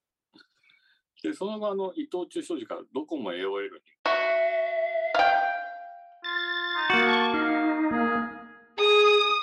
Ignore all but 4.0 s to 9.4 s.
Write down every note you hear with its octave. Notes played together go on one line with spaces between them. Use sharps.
F#4 E5
F5 G5
F4 A6
D#4
A#3 F#4
A5 C#6
D#4 F5
A#3 G#4
G#4 D#6